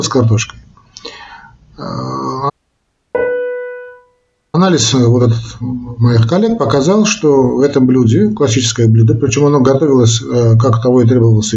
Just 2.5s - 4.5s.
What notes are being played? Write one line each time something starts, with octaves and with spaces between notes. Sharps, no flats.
B4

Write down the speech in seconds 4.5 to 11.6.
анализ вот этот моих коллег показал, что в этом блюде, классическое блюдо, причем оно готовилось, э, как того и требовался